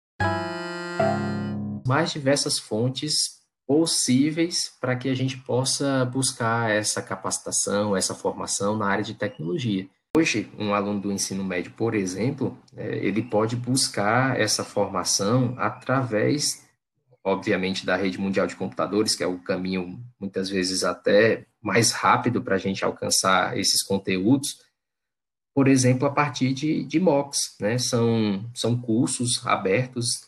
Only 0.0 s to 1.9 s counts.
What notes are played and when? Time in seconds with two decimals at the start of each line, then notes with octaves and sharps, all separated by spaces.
0.20 G2 F3 E4 G#5
0.99 C#2 G#2 D#3 G4 E5 F5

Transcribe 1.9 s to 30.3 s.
mais diversas fontes possíveis para que a gente possa buscar essa capacitação, essa formação na área de tecnologia. Hoje, um aluno do ensino médio, por exemplo, é, ele pode buscar essa formação através, obviamente, da rede mundial de computadores, que é o caminho, muitas vezes, até mais rápido para a gente alcançar esses conteúdos, por exemplo, a partir de, de MOOCs, né? São, são cursos abertos,